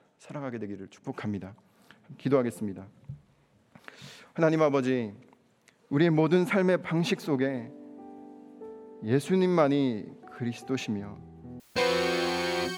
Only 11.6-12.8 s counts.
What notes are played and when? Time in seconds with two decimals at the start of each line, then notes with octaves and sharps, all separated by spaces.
11.76 F3 C4 F#4 B4 G6 C#7